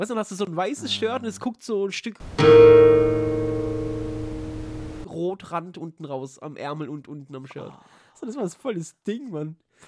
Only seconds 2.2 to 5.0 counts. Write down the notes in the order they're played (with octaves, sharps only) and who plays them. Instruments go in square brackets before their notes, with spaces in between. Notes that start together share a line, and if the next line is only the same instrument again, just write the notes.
[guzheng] A2 D#3